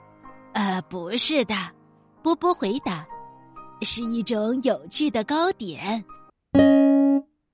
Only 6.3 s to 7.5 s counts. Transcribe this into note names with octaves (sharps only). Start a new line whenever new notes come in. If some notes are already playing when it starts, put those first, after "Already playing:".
C#4 D#5